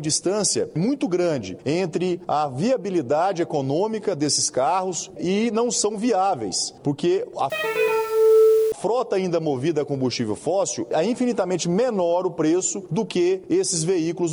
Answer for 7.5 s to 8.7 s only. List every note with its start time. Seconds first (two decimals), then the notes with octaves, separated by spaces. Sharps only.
7.52 D#5
7.64 A4
7.76 B4
7.87 A4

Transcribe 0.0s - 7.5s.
distância muito grande entre a viabilidade econômica desses carros e não são viáveis, porque a